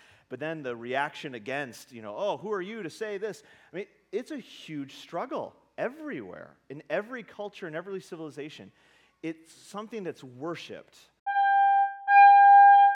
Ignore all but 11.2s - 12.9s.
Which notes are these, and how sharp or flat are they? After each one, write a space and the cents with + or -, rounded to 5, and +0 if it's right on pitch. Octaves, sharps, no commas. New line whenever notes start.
G5 +20
G5 +40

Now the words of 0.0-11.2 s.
but then the reaction against, you know, oh, who are you to say this? I mean, it's a huge struggle everywhere, in every culture, in every civilization. It's something that's worshiped,